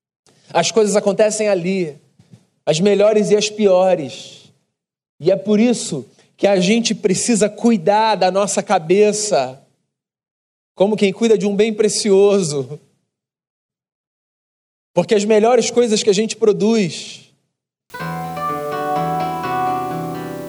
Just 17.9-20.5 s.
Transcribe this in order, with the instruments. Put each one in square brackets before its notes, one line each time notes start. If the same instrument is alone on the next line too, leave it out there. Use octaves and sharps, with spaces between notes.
[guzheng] B4
E2 C5
C4
D5
D3
G3 F#4
E2 E4
C4 E4
C3 F#4
D4
E3
G3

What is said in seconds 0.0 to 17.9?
As coisas acontecem ali, as melhores e as piores. E é por isso que a gente precisa cuidar da nossa cabeça, como quem cuida de um bem precioso. Porque as melhores coisas que a gente produz